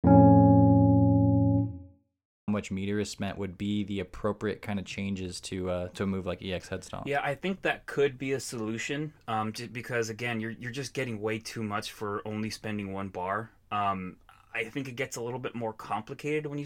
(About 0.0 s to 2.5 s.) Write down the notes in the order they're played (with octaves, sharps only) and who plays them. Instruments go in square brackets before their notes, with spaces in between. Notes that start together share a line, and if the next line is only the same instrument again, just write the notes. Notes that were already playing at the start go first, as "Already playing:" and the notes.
[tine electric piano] F2 A2 C#4